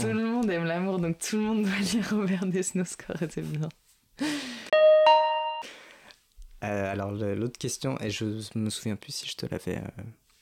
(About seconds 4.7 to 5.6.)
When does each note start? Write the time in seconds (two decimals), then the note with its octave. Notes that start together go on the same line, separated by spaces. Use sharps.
4.73 D#5
5.06 A#5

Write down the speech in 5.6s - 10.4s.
Alors l'autre question, et je me souviens plus si je te l'avais euh,